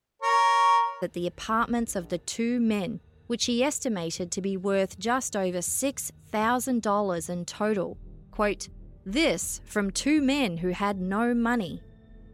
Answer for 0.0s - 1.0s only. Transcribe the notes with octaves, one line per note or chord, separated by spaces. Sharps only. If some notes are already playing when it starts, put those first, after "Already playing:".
A#4 C#5